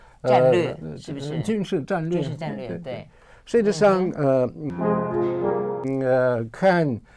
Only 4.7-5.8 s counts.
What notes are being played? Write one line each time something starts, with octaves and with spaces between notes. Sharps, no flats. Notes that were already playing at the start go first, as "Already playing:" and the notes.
Already playing: F2
C3 F3 G#3
F3 G#3 F4
G3 A#3 G#4